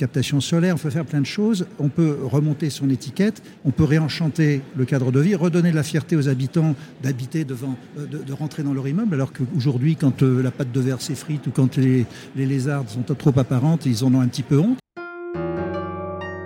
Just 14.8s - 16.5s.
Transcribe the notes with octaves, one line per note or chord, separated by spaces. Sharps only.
F4
E2
F#2
D5
A#5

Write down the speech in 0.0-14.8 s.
captation solaire, on peut faire plein de choses. On peut remonter son étiquette, on peut réenchanter le cadre de vie, redonner de la fierté aux habitants d'habiter devant, euh, de, rentrer dans leur immeuble. Alors qu'aujourd'hui, quand la pâte de verre s'effrite ou quand les, les sont trop apparentes, ils en ont un petit peu honte.